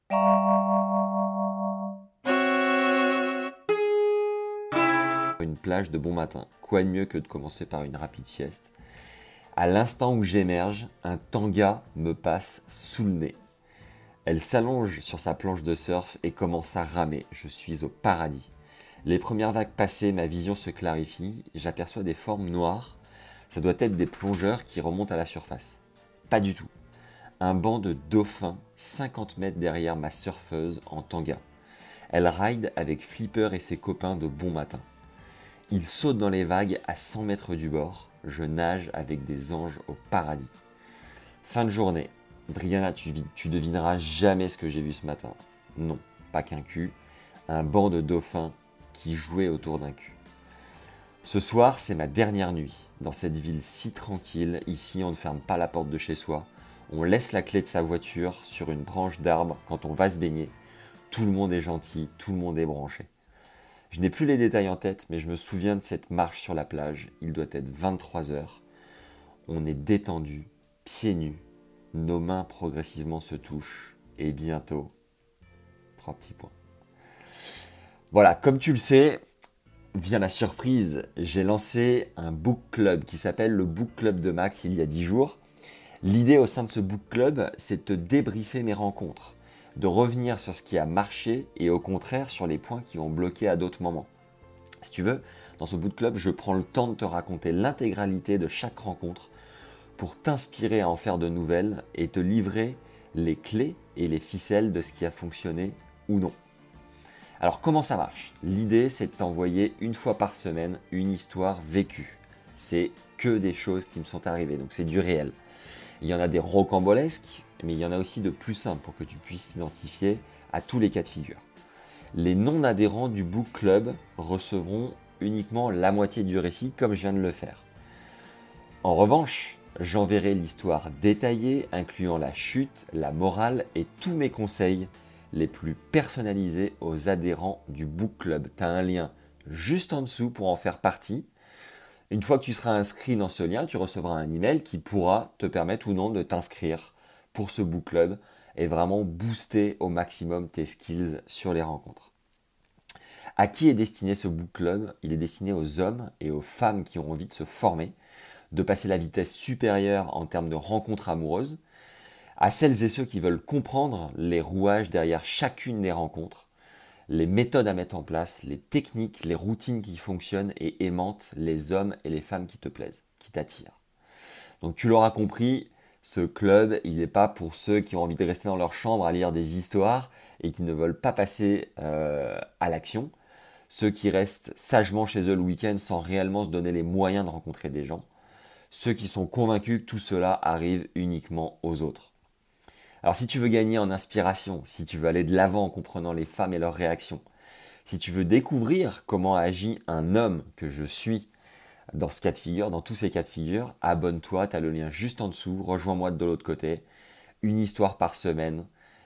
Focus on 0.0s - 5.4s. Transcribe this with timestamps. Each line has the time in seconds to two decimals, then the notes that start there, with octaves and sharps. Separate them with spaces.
0.10 G3 D5 E5 F5 A#5 C#6
2.24 C4 F#4 C#5 E5
3.69 G#4
4.72 C3 E4